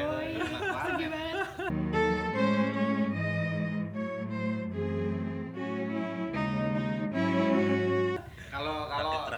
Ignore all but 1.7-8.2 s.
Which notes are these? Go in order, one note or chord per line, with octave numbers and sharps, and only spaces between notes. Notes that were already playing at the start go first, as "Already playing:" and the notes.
Already playing: D#2 D#3 F#3
A4
A2 G#3 C#4 C5
C#5
G#2 E3 G#3 D#5
A2 F#3 A3 C#5
C5
F#2 E3 A3 C4 G#4
A2 F#3 C#4 F#4
E4
D#2 C#3 G#3 D#4
D#4
G#2 F#3 C#4 E4
F#4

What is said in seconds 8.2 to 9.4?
Kalau kalau